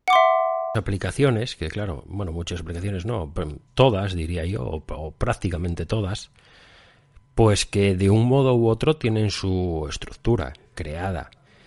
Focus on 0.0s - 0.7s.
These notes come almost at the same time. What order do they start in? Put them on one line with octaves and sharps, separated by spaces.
F#5 D6 C6 E5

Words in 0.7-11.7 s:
aplicaciones, que claro, bueno, muchas aplicaciones no, todas diría yo, o, prácticamente todas, pues que de un modo u otro tienen su estructura creada.